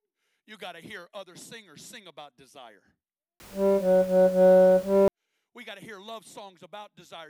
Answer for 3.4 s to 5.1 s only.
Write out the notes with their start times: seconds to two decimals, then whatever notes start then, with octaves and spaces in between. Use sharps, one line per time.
3.54 G3
3.79 F#3
4.05 F#3
4.30 F#3
4.82 G3